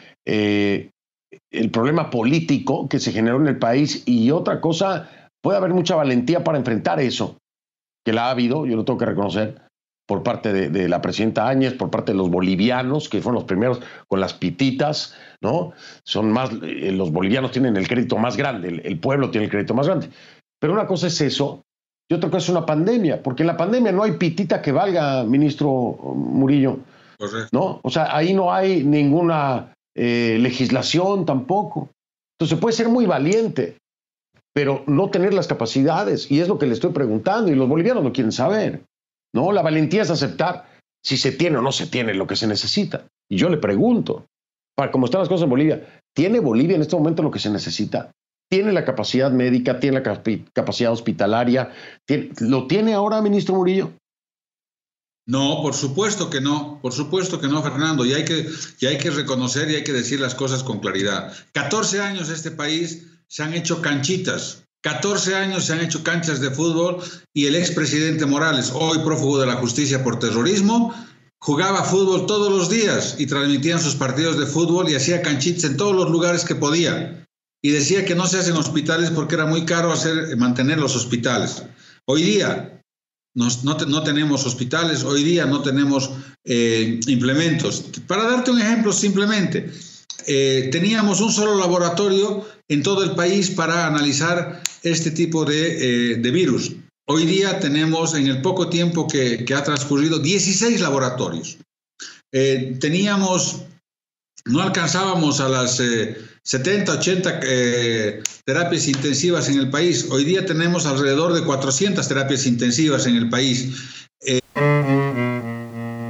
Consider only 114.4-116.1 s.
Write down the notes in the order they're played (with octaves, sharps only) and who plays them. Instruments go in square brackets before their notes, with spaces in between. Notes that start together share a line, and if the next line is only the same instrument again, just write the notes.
[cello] D3
C#3
B2
A#2
A#2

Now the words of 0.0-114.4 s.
eh, el problema político que se generó en el país y otra cosa, puede haber mucha valentía para enfrentar eso, que la ha habido, yo lo tengo que reconocer por parte de, la presidenta Áñez, por parte de los bolivianos, que fueron los primeros con las pititas, ¿no? Son más, eh, los bolivianos tienen el crédito más grande, el, pueblo tiene el crédito más grande. Pero una cosa es eso, y otra cosa es una pandemia, porque en la pandemia no hay pitita que valga, ministro Murillo. ¿No? O sea, ahí no hay ninguna eh, legislación tampoco. Entonces puede ser muy valiente, pero no tener las capacidades, y es lo que le estoy preguntando, y los bolivianos lo quieren saber. No, la valentía es aceptar si se tiene o no se tiene lo que se necesita. Y yo le pregunto, para cómo están las cosas en Bolivia, ¿tiene Bolivia en este momento lo que se necesita? ¿Tiene la capacidad médica? ¿Tiene la capacidad hospitalaria? ¿Lo tiene ahora, ministro Murillo? No, por supuesto que no, por supuesto que no, Fernando, y hay que, y hay que reconocer y hay que decir las cosas con claridad. 14 años este país se han hecho canchitas, 14 años se han hecho canchas de fútbol y el expresidente Morales, hoy prófugo de la justicia por terrorismo, jugaba fútbol todos los días y transmitían sus partidos de fútbol y hacía canchitas en todos los lugares que podía. Y decía que no se hacen hospitales porque era muy caro hacer, mantener los hospitales. Hoy día no, tenemos hospitales, hoy día no tenemos eh, implementos. Para darte un ejemplo simplemente, eh, teníamos un solo laboratorio en todo el país para analizar este tipo de, eh, virus. Hoy día tenemos, en el poco tiempo que, ha transcurrido, 16 laboratorios. Eh, teníamos, no alcanzábamos a las 70, 80 terapias intensivas en el país. Hoy día tenemos alrededor de 400 terapias intensivas en el país.